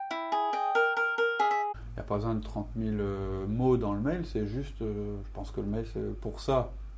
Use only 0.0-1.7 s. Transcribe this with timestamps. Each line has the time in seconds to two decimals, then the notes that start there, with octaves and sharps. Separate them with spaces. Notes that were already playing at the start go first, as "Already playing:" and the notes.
Already playing: G5
0.11 E4
0.32 G#4
0.53 D#5 G5
0.75 A#4
0.97 A#4
1.18 A#4
1.39 G#4 E5
1.51 E5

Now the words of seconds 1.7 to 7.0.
n'y a pas besoin de 30 000 euh, mots dans le mail. C'est juste, euh, je pense que le mail, c'est pour ça.